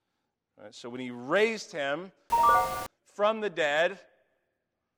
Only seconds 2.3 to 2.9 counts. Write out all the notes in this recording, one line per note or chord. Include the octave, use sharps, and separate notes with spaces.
A#5
E5
D6
C5
F#5